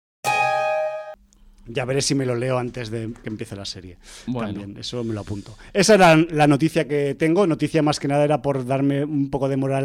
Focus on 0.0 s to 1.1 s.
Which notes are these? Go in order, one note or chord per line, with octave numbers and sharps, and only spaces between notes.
D#5 G5 G#5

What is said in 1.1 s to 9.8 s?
Ya veré si me lo leo antes de que empiece la serie. Bueno. También, eso me lo apunto. Esa era la noticia que tengo. Noticia más que nada era por darme un poco de moral